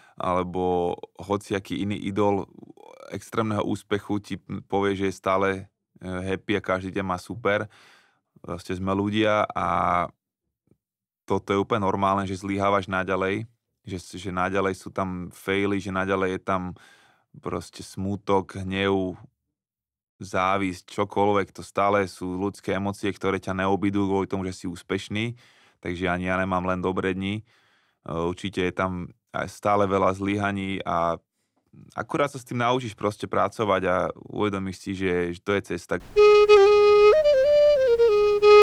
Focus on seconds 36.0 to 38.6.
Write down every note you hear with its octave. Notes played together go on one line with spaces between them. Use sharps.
G#4
G#4
G4
G#4
D#5
D5
C5
D5
C5
A#4
A#4
G#4
G#4